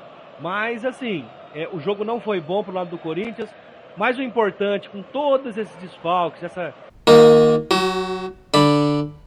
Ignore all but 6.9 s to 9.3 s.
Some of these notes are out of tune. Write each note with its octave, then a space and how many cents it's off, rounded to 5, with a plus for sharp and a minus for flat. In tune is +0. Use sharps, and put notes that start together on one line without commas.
D#3 +0 A#3 +0 F4 +45
F#3 +0 F#4 +35
D3 +0 D5 +0 B5 +0